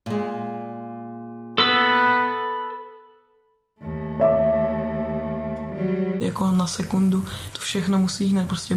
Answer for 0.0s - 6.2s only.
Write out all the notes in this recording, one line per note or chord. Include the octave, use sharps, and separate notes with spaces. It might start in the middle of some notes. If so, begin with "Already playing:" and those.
A#2 G#3
B3 A4 B4 E6
D#2 A3
C#5 E5 D6
F#3 G3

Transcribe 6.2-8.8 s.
jako na sekundu, to všechno musí hned prostě